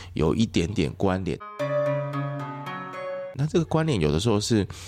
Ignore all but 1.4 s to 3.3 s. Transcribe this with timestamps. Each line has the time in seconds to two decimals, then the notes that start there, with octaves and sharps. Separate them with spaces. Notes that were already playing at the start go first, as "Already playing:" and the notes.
Already playing: G#3
1.59 C#3 D5
1.86 C#3
2.13 C#3
2.39 B2
2.66 F#3
2.93 F#3 C#5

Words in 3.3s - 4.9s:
那这个关联有的时候是